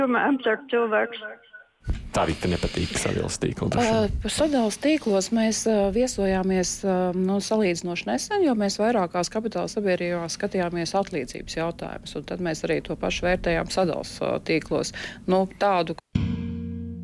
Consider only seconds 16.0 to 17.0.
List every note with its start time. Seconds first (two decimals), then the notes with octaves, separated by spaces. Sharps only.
16.15 F2 A#3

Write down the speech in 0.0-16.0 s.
domā apzakt cilvēks? Tā arī nepatīk sadalījuma tīkla. Par sadalījuma tīklos mēs viesojāmies nu, salīdzinoši nesen, jo mēs vairākās kapitāla sabiedrībās skatījāmies atlīdzības jautājumus. Tad mēs arī to pašu vērtējām sadalījuma tīklos. Nu, tādu